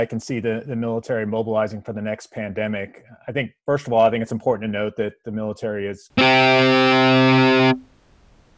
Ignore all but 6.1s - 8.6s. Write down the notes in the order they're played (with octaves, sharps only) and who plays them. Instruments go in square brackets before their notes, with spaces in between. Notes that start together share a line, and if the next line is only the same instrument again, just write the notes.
[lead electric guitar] C4 G4